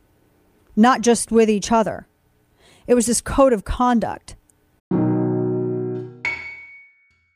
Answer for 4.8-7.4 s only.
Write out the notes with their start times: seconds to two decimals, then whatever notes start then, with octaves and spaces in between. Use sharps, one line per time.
4.91 B2 D#3 F#3
6.25 C#7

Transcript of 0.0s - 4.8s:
not just with each other. It was this code of conduct.